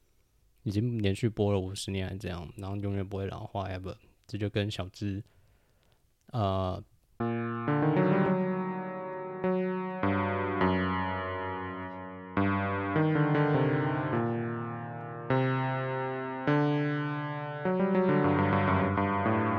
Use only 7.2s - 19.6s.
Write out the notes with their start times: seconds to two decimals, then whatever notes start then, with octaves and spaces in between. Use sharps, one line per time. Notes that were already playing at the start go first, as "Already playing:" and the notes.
Already playing: A#2
7.68 D3
7.82 D#3
7.96 F#3
8.12 G3
8.26 F#3
9.44 F#3
10.03 G2
10.61 F#2
12.37 G2
12.96 D#3
13.15 D3
13.35 D3
13.54 C3
14.13 A#2
15.30 C3
16.47 D3
17.65 F#3
17.79 G3
17.95 F#3
18.09 D3
18.24 G2
18.38 G2
18.53 G2
18.67 F#2
18.82 G2
18.97 G2
19.25 A2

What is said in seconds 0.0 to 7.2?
已经连续播了五十年，这样，然后永远不会老化。ever，这就跟小智。呃，